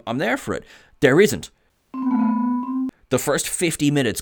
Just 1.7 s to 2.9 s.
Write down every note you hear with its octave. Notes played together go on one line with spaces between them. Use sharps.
C4
B3
A3
B3
C4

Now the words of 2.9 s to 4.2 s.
The first 50 minutes